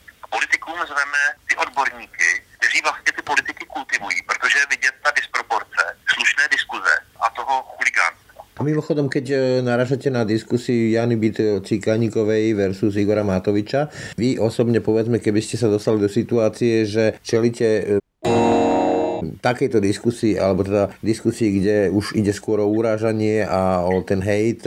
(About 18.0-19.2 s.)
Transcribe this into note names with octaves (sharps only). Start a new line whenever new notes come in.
F#2 A#2 D#4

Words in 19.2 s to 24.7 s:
takejto diskusii, alebo teda diskusii, kde už ide skôr o urážanie a o ten hejt,